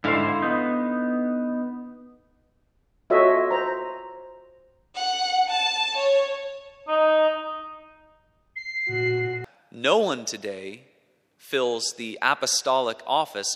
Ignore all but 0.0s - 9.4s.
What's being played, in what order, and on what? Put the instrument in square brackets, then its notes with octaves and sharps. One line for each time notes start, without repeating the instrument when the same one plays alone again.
[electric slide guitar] G#2 C5 [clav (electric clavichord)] D3 E4 F5
[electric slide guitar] B3 D#4
[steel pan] F4 F#4 A4 C#5 D#5 E5
C5 A#5
[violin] F#5
A5
C#5
[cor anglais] D#4
[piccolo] C7
[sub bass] A#2 [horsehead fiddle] F#4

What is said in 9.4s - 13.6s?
no one today fills the apostolic office.